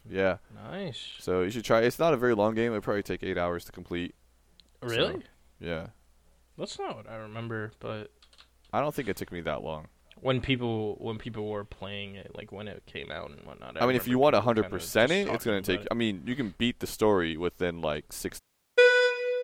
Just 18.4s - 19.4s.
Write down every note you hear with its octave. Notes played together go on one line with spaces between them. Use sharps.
B4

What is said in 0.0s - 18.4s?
Yeah. Nice. So you should try. It's not a very long game. It'll probably take eight hours to complete. Really? Yeah. That's not what I remember, but I don't think it took me that long. When people when people were playing it, like when it came out and whatnot. I, mean, if you want hundred percent it, it's gonna take. I mean, you can beat the story within like six